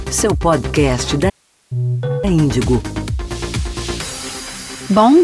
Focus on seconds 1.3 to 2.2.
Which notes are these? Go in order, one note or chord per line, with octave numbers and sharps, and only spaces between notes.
B2
C#3 B4